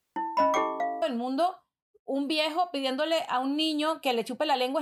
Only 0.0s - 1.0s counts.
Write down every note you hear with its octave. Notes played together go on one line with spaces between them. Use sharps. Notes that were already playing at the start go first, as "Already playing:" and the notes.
E4
C#4 D#5 B5
E4 G4 A4 G5 D6
F5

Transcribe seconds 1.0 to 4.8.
del mundo un viejo pidiéndole a un niño que le chupe la lengua